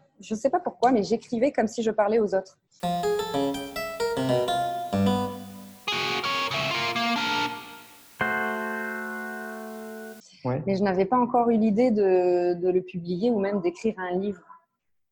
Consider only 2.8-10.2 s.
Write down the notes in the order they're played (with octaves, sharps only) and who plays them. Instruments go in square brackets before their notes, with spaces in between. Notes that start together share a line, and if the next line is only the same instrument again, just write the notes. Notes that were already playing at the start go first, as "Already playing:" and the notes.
[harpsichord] F3
G#4
A4
C#3
G5
E5
A#4
C3
B2
F4
G2
B3
[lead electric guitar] F#4 G#4
A#4 C#5
C#3 E5
F4 A#4
A#3
D4 A#4
[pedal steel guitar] A3 F#4 C5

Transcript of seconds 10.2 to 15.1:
Ouais. Mais je n'avais pas encore eu l'idée de, de le publier ou même d'écrire un livre.